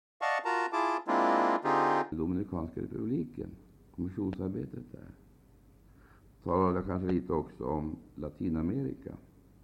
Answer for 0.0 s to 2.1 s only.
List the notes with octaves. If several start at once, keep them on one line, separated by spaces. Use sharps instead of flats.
D5 D#5 F5 F#5 A5 C#6
F4 F#4 A#4 A5 A#5
E4 F4 G#4 A5 D6
G#3 A#3 C4 D4 E4 F4
D3 C4 D#4 F4 G4 G#4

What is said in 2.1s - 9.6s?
i Dominikanska republiken, kommissionsarbetet där. Talade kanske lite också om Latinamerika.